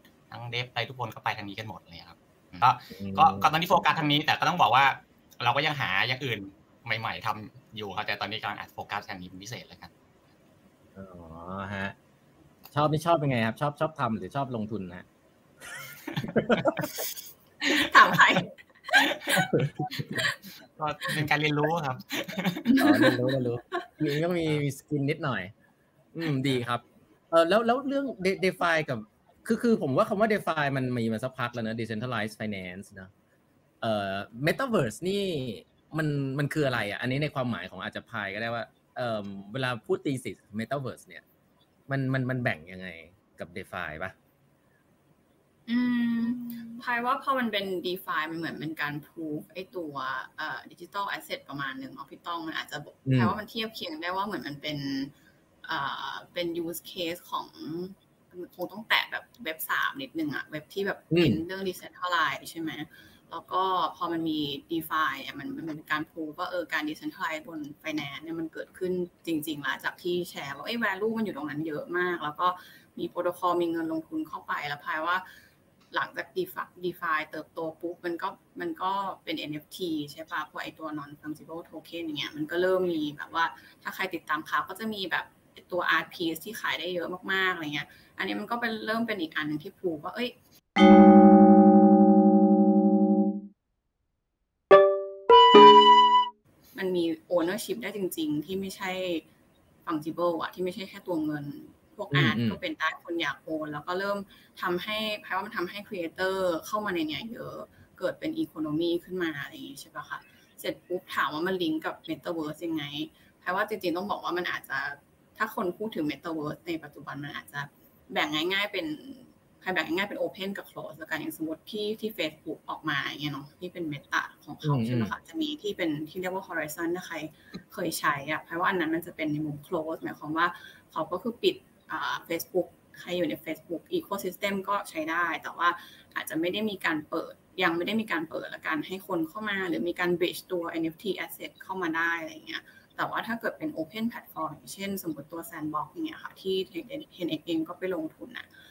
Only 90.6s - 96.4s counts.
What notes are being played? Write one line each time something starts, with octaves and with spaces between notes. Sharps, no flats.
G3 G#3 D#4 F#4 C#5 G5
G4 D5 D6
A#4 B5
A3 D4 G#4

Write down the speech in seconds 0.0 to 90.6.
ทั้ง dev ไปทุกคนก็ไปทางนี้กันหมดเลยครับ ก็ก็ก็ตอนนี้โฟกัสทางนี้แต่ก็ต้องบอกว่าเราก็ยังหาอย่างอื่นใหม่ ๆทำอยู่ครับแต่ตอนนี้กำลังอัดโฟกัสทางนี้เป็นพิเศษเลยครับอ๋อฮะชอบไม่ชอบเป็นไงครับ ชอบชอบทำหรือชอบลงทุนนะถามใครก็เป็นการเรียนรู้ครับอ๋อเรียนรู้เรียนรู้มีก็มีมีสกินนิดหน่อยอืมดีครับเออแล้วแล้วเรื่องเดฟายกับ คือคือผมว่าคำว่า DeFi มันมีมาสักพักแล้วนะ Decentralized Finance นะ เอ่อ Metaverse นี่ มันมันคืออะไรอะ อันนี้ในความหมายของอาจจะพายก็ได้ว่า เอ่อเวลาพูดถึง Metaverse เนี่ย มันมันมันแบ่งยังไง กับ DeFi ป่ะ อืม พายว่าพอมันเป็น DeFi มันเหมือนเป็นการ proof ไอ้ตัว เอ่อ digital asset ประมาณหนึ่งเอาพี่ตองมันอาจจะ พายว่ามันเทียบเคียงได้ว่าเหมือนมันเป็นเอ่ อเป็น use case ของ คงต้องแตะแบบเว็บสามนิดนึงอะเว็บที่แบบเป็นเรื่อง decentralize ใช่ไหม แล้วก็พอมันมี d e f าอะมันมันเป็นการพูว่าเออการ decentralize บนไฟแนนซ์เนี่ยมันเกิดขึ้น จริงๆแล้วจากที่แชร์ว่าไอ้ value มันอยู่ตรงนั้นเยอะมาก แล้วก็ มีโปรโตคอลมีเงินลงทุนเข้าไปแล้วพายว่า หลังจาก DeFi DeFi เติบโตปุ๊บมันก็ มันก็ เป็น NFT ใช่ปะพวกไอตัว non fungible token อย่างเงี้ยมันก็เริ่มมีแบบว่า ถ้าใครติดตามข่าวก็จะมีแบบ ตัว art piece ที่ขายได้เยอะมากๆอะไรเงี้ย อันนี้มันก็เป็นเริ่มเป็นอีกอันหนึ่งที่พูว่าเอ้ย